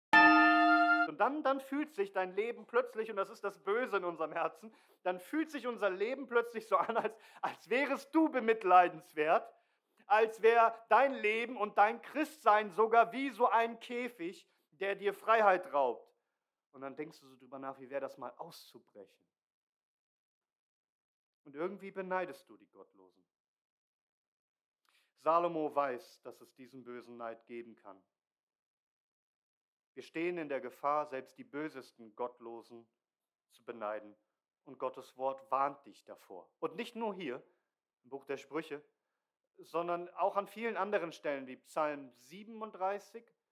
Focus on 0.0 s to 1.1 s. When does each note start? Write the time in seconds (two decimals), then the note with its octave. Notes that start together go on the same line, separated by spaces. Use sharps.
0.13 D#4 F5 A5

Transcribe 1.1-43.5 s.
Und dann, dann fühlt sich dein Leben plötzlich, und das ist das Böse in unserem Herzen, dann fühlt sich unser Leben plötzlich so an, als, als wärest du bemitleidenswert als wäre dein Leben und dein Christsein sogar wie so ein Käfig, der dir Freiheit raubt. Und dann denkst du so drüber nach, wie wäre das mal auszubrechen. Und irgendwie beneidest du die Gottlosen. Salomo weiß, dass es diesen bösen Neid geben kann. Wir stehen in der Gefahr, selbst die bösesten Gottlosen zu beneiden. Und Gottes Wort warnt dich davor. Und nicht nur hier im Buch der Sprüche, sondern auch an vielen anderen Stellen wie Psalm 37